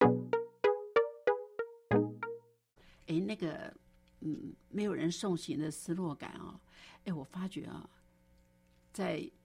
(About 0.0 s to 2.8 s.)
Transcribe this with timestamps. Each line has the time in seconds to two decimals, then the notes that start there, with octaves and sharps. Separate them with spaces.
0.01 B2 F#3 B3 D4 G#4 B4
0.33 A#4
0.64 G#4 B4
0.96 A#4 D5
1.27 G#4 B4
1.59 A#4
1.91 A#2 G#3 B3 D#4 G#4
2.23 A#4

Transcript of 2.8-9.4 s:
哎，那个，嗯，没有人送行的失落感哦。哎，我发觉啊，在